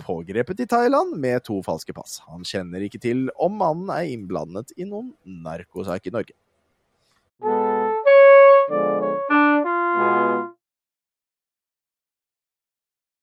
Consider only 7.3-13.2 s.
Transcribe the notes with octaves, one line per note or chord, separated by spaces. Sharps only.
B2 G#3 B3 A4
C#5
D3 F3 G#3 B3 D5
C#5
D4
F4
B2 G#3 B3